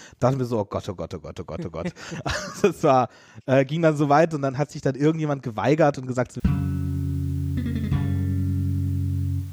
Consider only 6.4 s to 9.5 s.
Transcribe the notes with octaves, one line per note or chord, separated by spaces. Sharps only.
F2 C#3 F#3
B3
A#3
A3
G#3
F#2 C#3 G3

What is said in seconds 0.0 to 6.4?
dachte mir so, oh Gott, oh Gott, oh Gott, oh Gott, oh Gott. Also das war, äh, ging dann so weit und dann hat sich dann irgendjemand geweigert und gesagt, so,